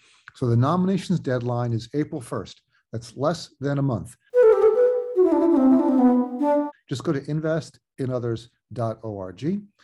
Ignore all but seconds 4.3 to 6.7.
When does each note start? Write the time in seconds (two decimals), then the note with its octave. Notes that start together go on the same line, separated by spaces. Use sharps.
4.34 B4
4.43 A4
4.53 G4
4.62 A4
4.75 B4
5.16 F#4
5.23 E4
5.32 D4
5.40 E4
5.51 D4
5.57 C4
5.70 E4
5.79 D4
5.88 C4
5.99 B3
6.40 D4